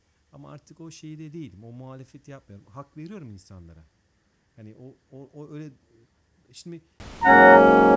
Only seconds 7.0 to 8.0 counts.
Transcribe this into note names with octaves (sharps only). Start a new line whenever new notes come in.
G#2 F#3 A#3 C#4 F#5 A#5